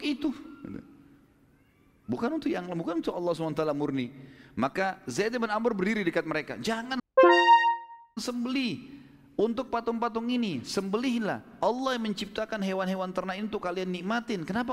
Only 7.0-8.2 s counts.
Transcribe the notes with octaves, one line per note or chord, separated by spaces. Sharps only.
C5
F4
A#5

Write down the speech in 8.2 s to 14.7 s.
sembeli untuk patung-patung ini. Sembelihlah. Allah yang menciptakan hewan-hewan ternak itu kalian nikmatin. Kenapa